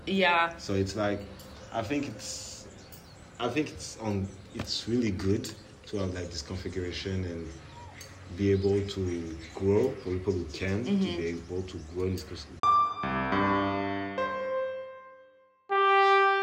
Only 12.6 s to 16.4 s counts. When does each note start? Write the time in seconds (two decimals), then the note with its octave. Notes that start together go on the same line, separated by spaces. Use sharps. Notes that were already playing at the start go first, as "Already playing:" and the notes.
12.63 D6
13.03 C2
13.32 G2
14.18 C5
15.72 G4